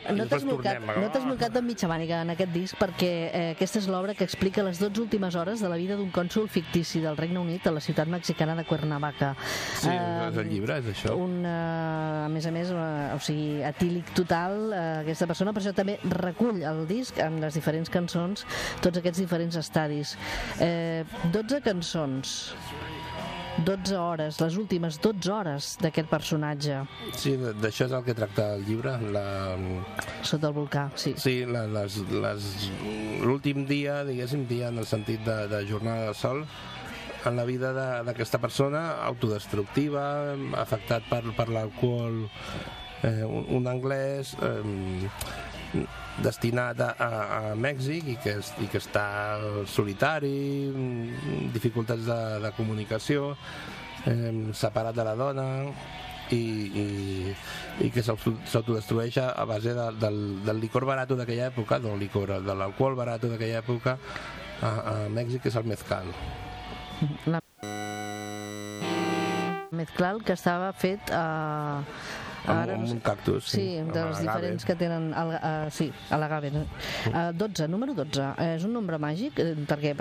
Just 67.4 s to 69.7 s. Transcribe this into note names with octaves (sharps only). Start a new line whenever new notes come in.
G#2 F#5 B6
F3 F#3 E4 G4 A#4